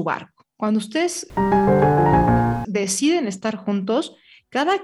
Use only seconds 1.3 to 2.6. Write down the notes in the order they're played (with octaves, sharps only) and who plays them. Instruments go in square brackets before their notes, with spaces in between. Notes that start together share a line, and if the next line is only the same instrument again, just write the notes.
[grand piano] G3 A#5
G3 G#5
D3 C5
D3 G#5
F3 G#5
A#5
A#1 G#5
A#2 G#5